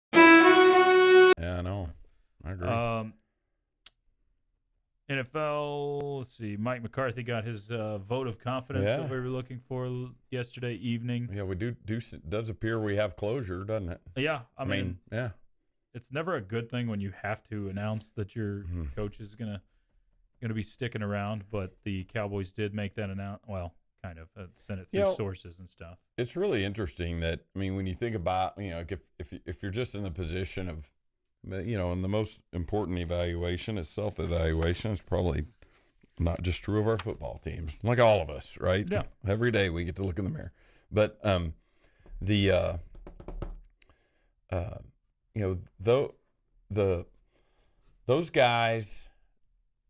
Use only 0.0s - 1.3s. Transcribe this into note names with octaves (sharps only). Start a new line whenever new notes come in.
E4
F#4
F#4